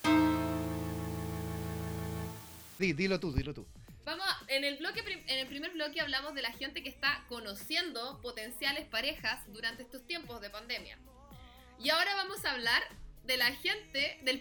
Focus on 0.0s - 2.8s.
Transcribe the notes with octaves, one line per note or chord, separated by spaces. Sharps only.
E2 A2 D#4 C5 E5